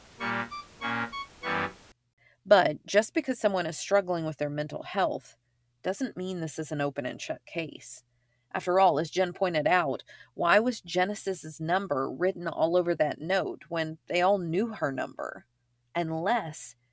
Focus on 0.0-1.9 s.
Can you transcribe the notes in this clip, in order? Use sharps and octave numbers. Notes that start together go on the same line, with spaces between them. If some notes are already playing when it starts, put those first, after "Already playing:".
A#2 G3 A#3 C#6
D6
A#2 A#3 C#4 C#6
C#6
F#2 E3 G3 B3 C#6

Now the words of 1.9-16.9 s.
But just because someone is struggling with their mental health doesn't mean this is an open and shut case. After all, as Jen pointed out, why was Genesis's number written all over that note when they all knew her number? Unless